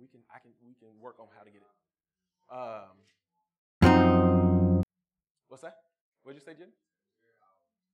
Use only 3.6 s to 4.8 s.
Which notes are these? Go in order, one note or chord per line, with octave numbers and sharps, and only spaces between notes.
F#2 F3 C4 D#4